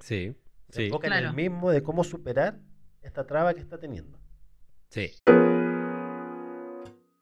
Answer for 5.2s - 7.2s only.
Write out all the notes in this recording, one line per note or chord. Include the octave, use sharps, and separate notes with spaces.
F3 B3 C#4 G#4 A#4 B4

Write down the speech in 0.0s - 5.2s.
sí, Se sí, enfoca en el mismo de cómo superar esta traba que está teniendo. sí.